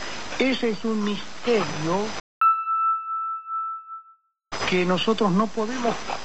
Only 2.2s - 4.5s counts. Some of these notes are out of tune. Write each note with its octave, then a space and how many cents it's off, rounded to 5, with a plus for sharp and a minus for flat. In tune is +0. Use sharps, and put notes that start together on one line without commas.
E6 +5